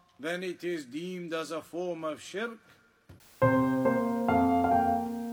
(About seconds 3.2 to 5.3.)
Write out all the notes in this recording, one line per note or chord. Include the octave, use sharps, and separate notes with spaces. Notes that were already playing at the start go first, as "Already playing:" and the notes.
C3 C5
A#3 C5
F2 F5
F5
A#3 G5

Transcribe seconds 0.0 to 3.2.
then it is deemed as a form of shirk.